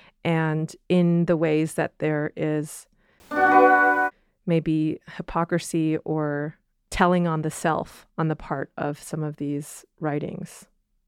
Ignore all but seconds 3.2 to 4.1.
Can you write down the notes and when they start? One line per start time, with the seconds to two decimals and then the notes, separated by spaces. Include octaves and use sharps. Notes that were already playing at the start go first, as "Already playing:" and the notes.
3.31 D4
3.36 F#4
3.41 F#5
3.46 F#4
3.51 B4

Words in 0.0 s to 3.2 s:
and in the ways that there is